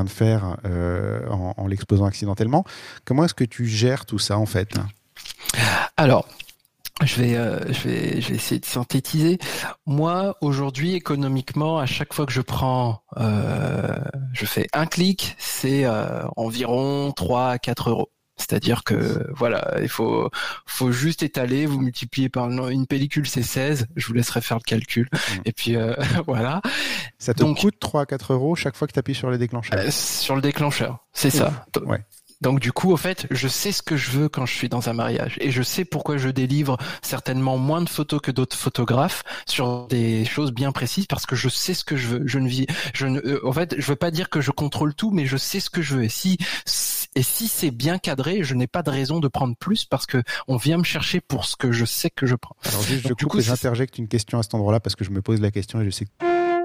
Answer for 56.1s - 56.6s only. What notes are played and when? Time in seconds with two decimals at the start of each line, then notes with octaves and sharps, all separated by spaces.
56.22 F4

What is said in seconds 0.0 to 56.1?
de faire euh, en, en l'exposant accidentellement. Comment est-ce que tu gères tout ça en fait? Alors, je vais, euh, je vais, je vais essayer de synthétiser. Moi, aujourd'hui, économiquement, à chaque fois que je prends, euh, je fais un clic, c'est euh, environ 3 à 4 euros. C'est-à-dire que voilà, il faut faut juste étaler, vous multipliez par une pellicule, c'est 16. Je vous laisserai faire le calcul. Mmh. Et puis euh, voilà. Ça te coûte 3 à 4 euros chaque fois que tu appuies sur le déclencheur. Euh, sur le déclencheur, c'est ça. Ouais. Donc du coup, au fait, je sais ce que je veux quand je suis dans un mariage et je sais pourquoi je délivre certainement moins de photos que d'autres photographes sur des choses bien précises parce que je sais ce que je veux. Je ne vis, je ne, euh, en fait, je veux pas dire que je contrôle tout, mais je sais ce que je veux. Et si c'est bien cadré, je n'ai pas de raison de prendre plus parce que on vient me chercher pour ce que je sais que je prends. Alors juste, je coupe j'interjecte une question à cet endroit-là parce que je me pose la question et je sais que